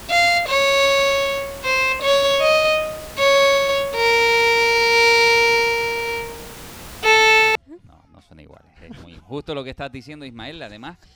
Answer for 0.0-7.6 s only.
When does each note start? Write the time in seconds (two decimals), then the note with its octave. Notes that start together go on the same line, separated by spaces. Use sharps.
0.10 F5
0.49 C#5
1.65 C5
2.02 C#5
2.41 D#5
3.19 C#5
3.96 A#4
7.04 A4